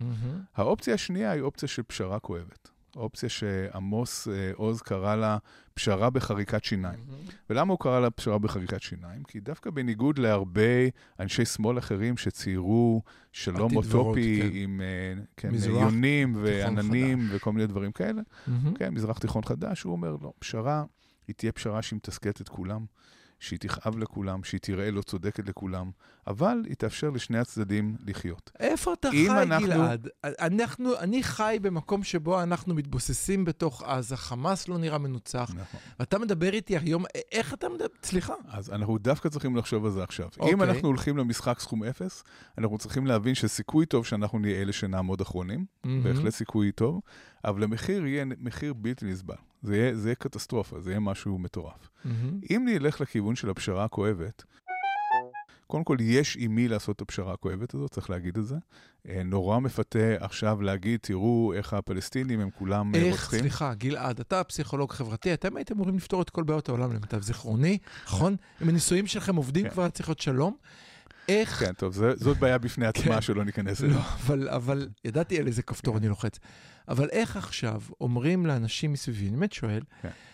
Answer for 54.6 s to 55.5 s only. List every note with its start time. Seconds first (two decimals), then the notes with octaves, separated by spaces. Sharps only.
54.68 F#5
54.82 G5
54.96 G#5
55.10 B2 G5 A5
55.33 G#5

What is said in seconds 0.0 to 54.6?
מהמם. האופציה השנייה היא אופציה של פשרה כואבת. אופציה שעמוס אה, עוז קרא לה פשרה בחריקת שיניים. ולמה הוא קרא לה פשרה בחריקת שיניים? כי דווקא בניגוד להרבה אנשי שמאל אחרים שציירו שלום ורוד, אוטופי כן. עם אה, כן, מזרח יונים ועננים וכל מיני דברים כאלה, מהמם. כן, מזרח תיכון חדש, הוא אומר, לא, פשרה, היא תהיה פשרה שהיא מתסכלת את כולם, שהיא תכאב לכולם, שהיא תראה לא צודקת לכולם, אבל היא תאפשר לשני הצדדים לחיות. איפה אתה חי, אנחנו- גלעד? אנחנו, אני חי במקום שבו אנחנו מתבוססים בתוך עזה, חמאס לא נראה מנוצח, נכון. ואתה מדבר איתי היום, איך אתה מדבר? סליחה. אז אנחנו דווקא צריכים לחשוב על זה עכשיו. אוקיי. אם אנחנו הולכים למשחק סכום אפס, אנחנו צריכים להבין שסיכוי טוב שאנחנו נהיה אלה שנעמוד אחרונים, מהמם. בהחלט סיכוי טוב, אבל המחיר יהיה מחיר בלתי נסבל. זה יהיה, זה יהיה קטסטרופה, זה יהיה משהו מטורף. מהמם. אם נלך לכיוון של הפשרה הכואבת,